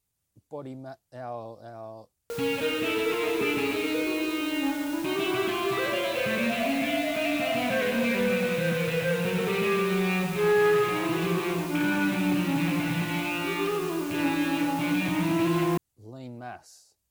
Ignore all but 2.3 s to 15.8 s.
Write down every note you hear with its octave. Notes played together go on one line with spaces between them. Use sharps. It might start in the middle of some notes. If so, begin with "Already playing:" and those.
Already playing: A#4
C#4
D#4
E4 A4
E4
A#4
F4
D#4
E4 A4
D4 G#4
A4
C#4 G#4
D#4 G#4
A#4
B4
F#4
E4
E4
D4
D4
C#4
D4
D4
E4
D#4 F#4
E4 G4
F#4
E4 G4
F4
G4
E4
C5
D5
F4 C#5
E4
B3 C5
A3
A#3 D5
B3 F5
E5
C#4 F5
D4 F5
E5
D#5
D#4 D#5
D4 F5
C4 F5
E5
B3 F#5
A3 C5
G#3 B4
A#3 C5
A#3 B4
G3 B4
F#3
F3
B4
E3 C5
F3 B4
A#4
E3 B4
F3 C5
A#4
F#3 A#4
A4
F#3
G3 G4
G#3
F#3
F3 G#4
E3
F3
F#3
F3 D#4
E4
E3 F#4
F3 G4
F3 F#4
F4
D#4
D4
G3
G3
F#3 D4
D4
F3 D#4
C#4
E3 D4
F3
E3
E3
F3
G4
G4
G#4
F#4
E4
D4
E3 D4
C#4
D4
C#4
D4
C#4
F3 D4
F#3
D#4
F3
E3 E4
F3
E3
F4